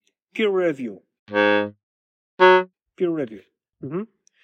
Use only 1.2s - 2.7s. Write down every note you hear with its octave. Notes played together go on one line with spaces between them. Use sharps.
G#2
F#3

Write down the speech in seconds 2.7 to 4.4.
Peer review. Mhm.